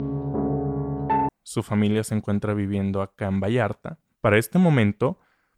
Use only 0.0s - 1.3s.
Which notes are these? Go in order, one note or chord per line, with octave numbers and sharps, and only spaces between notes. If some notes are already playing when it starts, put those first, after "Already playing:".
Already playing: D2 C#3 G#3
D2 C#3 G#3
C#3 G#3 A5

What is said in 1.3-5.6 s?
Su familia se encuentra viviendo acá en Vallarta. Para este momento,